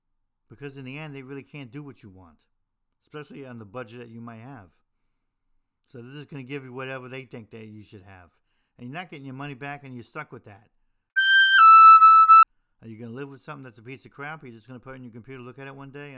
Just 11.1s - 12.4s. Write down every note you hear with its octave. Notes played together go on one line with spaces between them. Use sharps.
G6
E6
E6
E6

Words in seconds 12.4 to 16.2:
Are you going to live with something that's a piece of crap? Are you just going to put it in your computer, look at it one day?